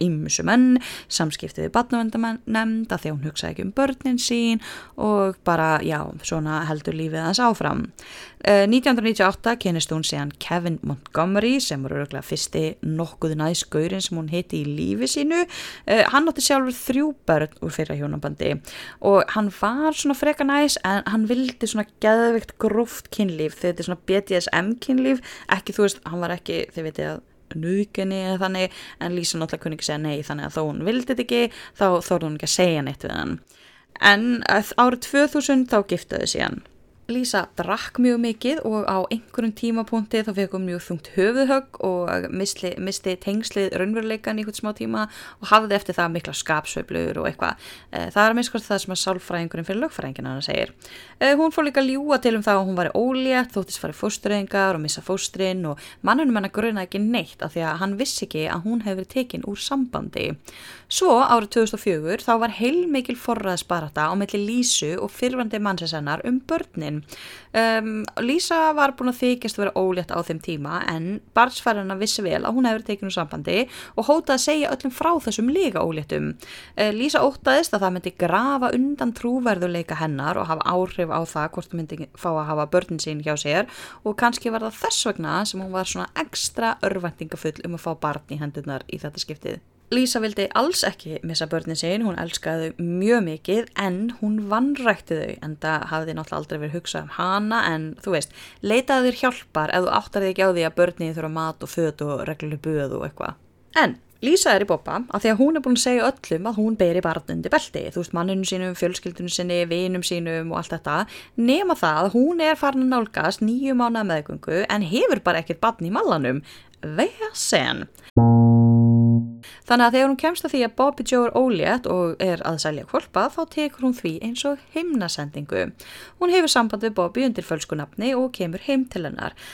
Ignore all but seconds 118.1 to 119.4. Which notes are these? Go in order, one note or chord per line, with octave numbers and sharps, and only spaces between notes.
A#2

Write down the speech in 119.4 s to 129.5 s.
Þannig að þegar hún kemst að því að Bobby Joe er ólétt og er að selja kvolpa þá tekur hún því eins og himnasendingu. Hún hefur samband við Bobby undir fölskunafni og kemur heim til hennar.